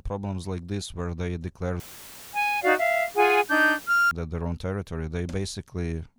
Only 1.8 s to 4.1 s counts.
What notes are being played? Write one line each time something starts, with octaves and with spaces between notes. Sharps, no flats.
G#5
D#4 F#4 D5 F5
E5 F5
F4 G#4 F#5 G#5
D4 D#4 G6
F6